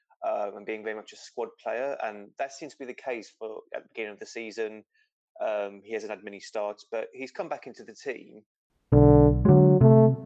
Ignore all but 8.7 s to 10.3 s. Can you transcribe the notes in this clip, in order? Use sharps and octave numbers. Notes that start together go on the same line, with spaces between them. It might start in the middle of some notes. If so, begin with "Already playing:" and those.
B1 D3
D3 F#3 G#3
C3 A3